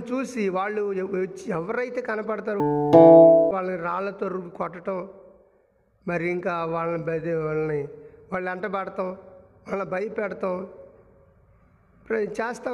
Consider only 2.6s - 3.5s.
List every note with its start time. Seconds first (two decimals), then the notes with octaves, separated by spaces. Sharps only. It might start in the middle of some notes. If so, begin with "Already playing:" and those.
Already playing: D3
2.93 E3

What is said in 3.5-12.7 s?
వాళ్ళని రాళ్ళతో రుబ్బి కొట్టడం మరి ఇంకా వాళ్ళని బది వాళ్ళని వాళ్ళు ఎంటబడతాం వాళ్ళని భయపెడతాం చేస్తూ